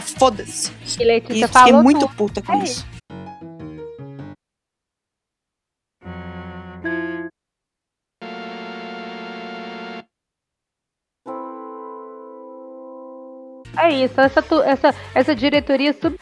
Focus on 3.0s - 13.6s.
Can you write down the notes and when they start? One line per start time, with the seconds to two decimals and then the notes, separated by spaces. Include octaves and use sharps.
3.10 F#1
3.26 G#5
3.41 E3
3.60 D#2
3.78 A#4
3.98 C#3
4.19 G1
6.01 F2 F#3
6.84 F3 E4 E5 G#6
8.22 F#3 A3 A#3 F4 F5
11.26 C4 E4 A4 B4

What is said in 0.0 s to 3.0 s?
Foda-se. E fiquei muito puta com é isso.